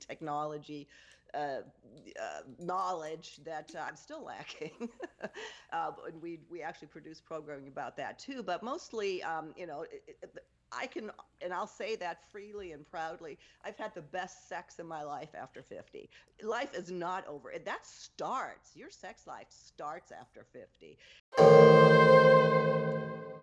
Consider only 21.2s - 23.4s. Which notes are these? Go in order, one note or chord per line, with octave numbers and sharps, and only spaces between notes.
A1 A2 D#3 C5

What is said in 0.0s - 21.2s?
technology. Uh, uh, knowledge that uh, I'm still lacking, uh, and we we actually produce programming about that too. But mostly, um, you know, it, it, I can, and I'll say that freely and proudly. I've had the best sex in my life after 50. Life is not over. That starts. Your sex life starts after 50,